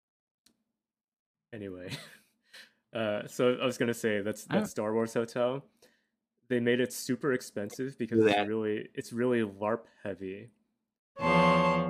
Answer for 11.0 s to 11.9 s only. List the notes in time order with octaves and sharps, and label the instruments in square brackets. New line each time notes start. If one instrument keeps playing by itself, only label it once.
[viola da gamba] E2 F3 [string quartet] C#5 A5 C6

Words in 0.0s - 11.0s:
Anyway uh so i was gonna say that's that star wars hotel. They made it super expensive because it's really it's really larp heavy.